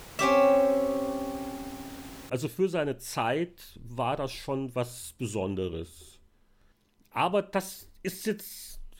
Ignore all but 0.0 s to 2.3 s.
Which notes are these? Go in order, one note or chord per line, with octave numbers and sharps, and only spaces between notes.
C4 C#4 G4 E5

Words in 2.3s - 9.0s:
Also für seine Zeit war das schon was Besonderes. Aber das ist jetzt